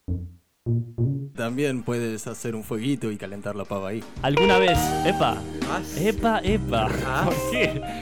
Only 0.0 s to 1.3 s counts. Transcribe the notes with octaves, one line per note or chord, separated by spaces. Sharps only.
F2
A#2
A#2
C#3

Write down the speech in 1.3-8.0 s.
También puedes hacer un fueguito y calentar la pava ahí. ¿Alguna vez? Epa. Ah. Epa, epa. Ah. ¿Por qué?